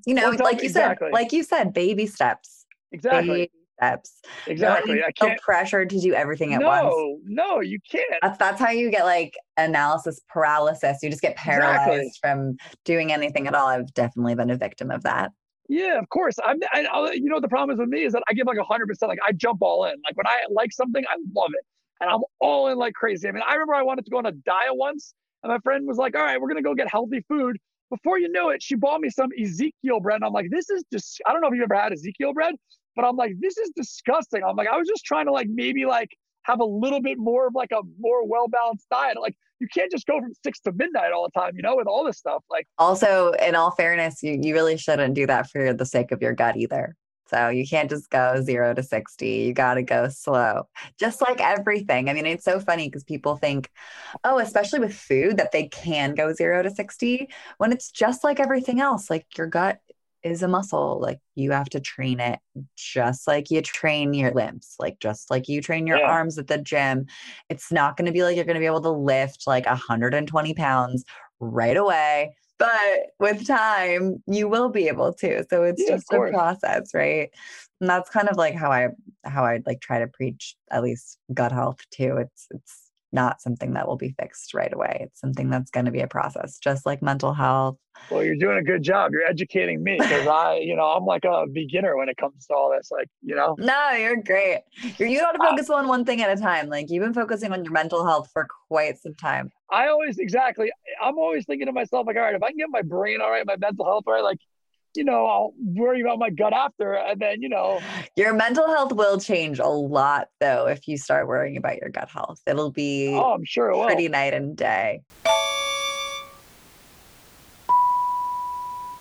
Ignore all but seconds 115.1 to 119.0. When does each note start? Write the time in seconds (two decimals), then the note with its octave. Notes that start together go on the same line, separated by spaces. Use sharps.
115.25 C#5 E5 A5 D6
117.69 B5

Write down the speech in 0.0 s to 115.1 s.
You know, like you exactly. said, like you said, baby steps. Exactly. Baby steps. Exactly. I can't pressure to do everything at no, once. No, no, you can't. That's that's how you get like analysis paralysis. You just get paralyzed exactly. from doing anything at all. I've definitely been a victim of that. Yeah, of course. I'm. I, uh, you know, the problem is with me is that I give like hundred percent. Like I jump all in. Like when I like something, I love it and I'm all in like crazy. I mean, I remember I wanted to go on a diet once, and my friend was like, "All right, we're gonna go get healthy food." Before you know it, she bought me some Ezekiel bread, and I'm like, "This is just." I don't know if you've ever had Ezekiel bread, but I'm like, "This is disgusting." I'm like, I was just trying to like maybe like have a little bit more of like a more well balanced diet. Like you can't just go from six to midnight all the time, you know, with all this stuff. Like also, in all fairness, you you really shouldn't do that for the sake of your gut either. So you can't just go zero to 60. You got to go slow, just like everything. I mean, it's so funny because people think, oh, especially with food, that they can go zero to 60 when it's just like everything else. Like your gut is a muscle. Like you have to train it just like you train your limbs, like just like you train your yeah. arms at the gym. It's not going to be like you're going to be able to lift like 120 pounds right away but with time you will be able to. So it's yeah, just a process right? And that's kind of like how i how i like try to preach at least gut health too. It's it's not something that will be fixed right away. It's something that's going to be a process just like mental health. Well you're doing a good job. You're educating me because i you know i'm like a beginner when it comes to all this like you know? No you're great. You're, you got to focus uh, on one thing at a time. Like you've been focusing on your mental health for quite some time. I always exactly. I'm always thinking to myself like, all right, if I can get my brain all right, my mental health all right, like, you know, I'll worry about my gut after, and then you know, your mental health will change a lot though if you start worrying about your gut health. It'll be oh, I'm sure it will. pretty night and day.